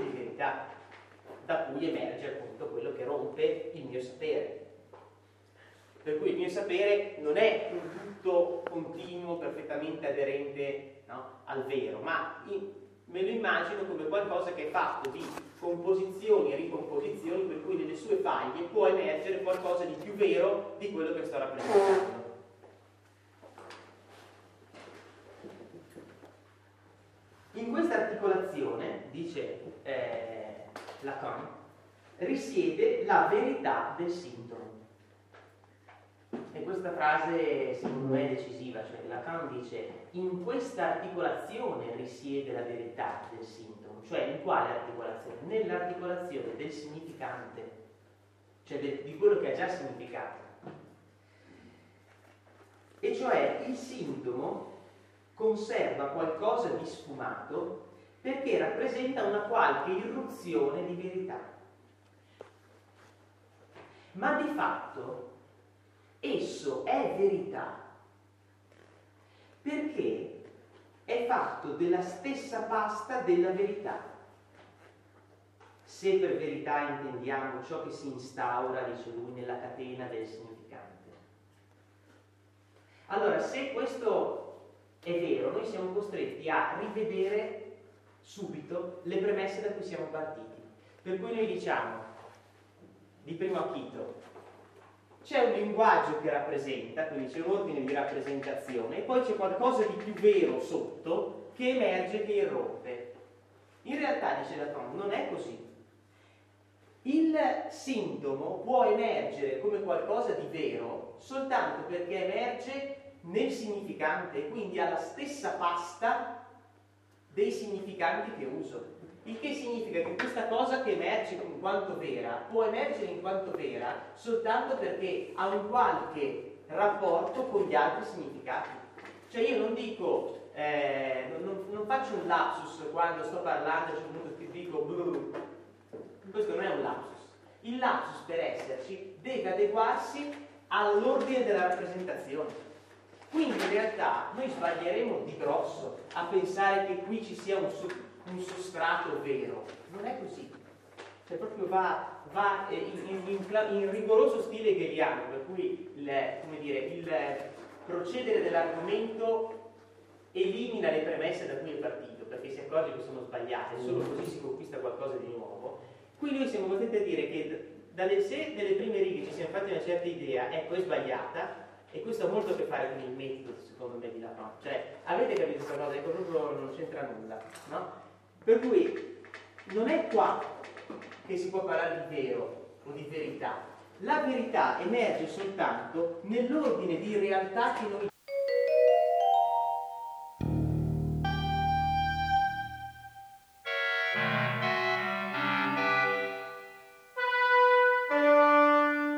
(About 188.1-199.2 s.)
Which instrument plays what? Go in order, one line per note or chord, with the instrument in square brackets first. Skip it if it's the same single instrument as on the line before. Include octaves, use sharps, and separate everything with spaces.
[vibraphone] C#5
B4
D#5
F5
G5
A#5
[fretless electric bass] D#1
[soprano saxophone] G5
[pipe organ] A#4 C#5 E5 F#5 C#6
B2 D#3 G#3 A3
F#4 E5 F#5 G#5 C6 E6
G3
C3 G3 C#4 D4
G4 B4 E5 G5 G#5
[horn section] B4
D4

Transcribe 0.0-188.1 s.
di verità, da cui emerge appunto quello che rompe il mio sapere. Per cui il mio sapere non è un tutto continuo, perfettamente aderente no, al vero, ma in, me lo immagino come qualcosa che è fatto di composizioni e ricomposizioni per cui nelle sue faglie può emergere qualcosa di più vero di quello che sto rappresentando. In questa articolazione, dice eh, Lacan, risiede la verità del sintomo. E questa frase secondo me è decisiva, cioè Lacan dice in questa articolazione risiede la verità del sintomo, cioè in quale articolazione? Nell'articolazione del significante, cioè de, di quello che ha già significato. E cioè il sintomo conserva qualcosa di sfumato perché rappresenta una qualche irruzione di verità. Ma di fatto esso è verità perché è fatto della stessa pasta della verità. Se per verità intendiamo ciò che si instaura, dice lui, nella catena del significante. Allora, se questo è vero, noi siamo costretti a rivedere subito le premesse da cui siamo partiti. Per cui noi diciamo, di primo acchito, c'è un linguaggio che rappresenta, quindi c'è un ordine di rappresentazione, e poi c'è qualcosa di più vero sotto che emerge, che irrompe. In realtà, dice Lacan, non è così. Il sintomo può emergere come qualcosa di vero soltanto perché emerge nel significante quindi ha la stessa pasta dei significanti che uso. Il che significa che questa cosa che emerge in quanto vera può emergere in quanto vera soltanto perché ha un qualche rapporto con gli altri significati. Cioè io non dico, eh, non, non, faccio un lapsus quando sto parlando, cioè punto dico Bruh. questo non è un lapsus. Il lapsus per esserci deve adeguarsi all'ordine della rappresentazione. Quindi in realtà noi sbaglieremo di grosso a pensare che qui ci sia un, un sostrato vero. Non è così. Cioè proprio va, va in, in, in, in, rigoroso stile hegeliano, per cui il, dire, il procedere dell'argomento elimina le premesse da cui è partito, perché si accorge che sono sbagliate, solo così si conquista qualcosa di nuovo. Qui noi siamo costretti a dire che dalle, se nelle prime righe ci siamo fatti una certa idea, ecco è sbagliata, e questo ha molto a che fare con il metodo, secondo me, di Lacan. Cioè, avete capito questa cosa? Ecco, proprio non c'entra nulla, no? Per cui non è qua che si può parlare di vero o di verità. La verità emerge soltanto nell'ordine di realtà che noi